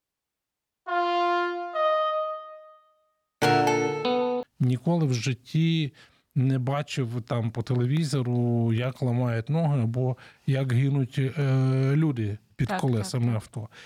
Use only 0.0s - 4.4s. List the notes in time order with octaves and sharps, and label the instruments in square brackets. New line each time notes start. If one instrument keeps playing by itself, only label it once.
[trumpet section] F4
D#5
[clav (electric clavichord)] A#2 D3 [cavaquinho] F#4 A#4 E5
[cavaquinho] A4
[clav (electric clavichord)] B3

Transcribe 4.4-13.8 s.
ніколи в житті не бачив там по телевізору, як ламають ноги або як гинуть е, люди під Так, колесами так, авто.